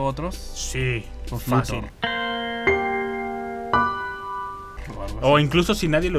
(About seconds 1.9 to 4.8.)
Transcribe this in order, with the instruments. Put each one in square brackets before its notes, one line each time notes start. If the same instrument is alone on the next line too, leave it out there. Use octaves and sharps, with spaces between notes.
[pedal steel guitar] A#3 C5
[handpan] G4 [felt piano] C7
[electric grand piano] B5 F#6 [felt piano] D6